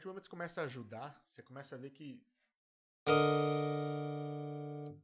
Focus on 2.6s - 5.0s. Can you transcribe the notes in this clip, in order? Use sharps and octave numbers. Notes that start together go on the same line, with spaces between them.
D3 A#4 D#5